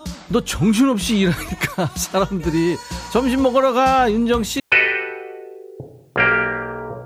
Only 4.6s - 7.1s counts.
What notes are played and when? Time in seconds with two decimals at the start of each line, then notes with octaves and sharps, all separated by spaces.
4.72 F#4 G4 A4 B4 D#5
6.16 B1 A#3 G4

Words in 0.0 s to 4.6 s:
너 정신없이 일하니까 사람들이 점심 먹으러 가 윤정씨.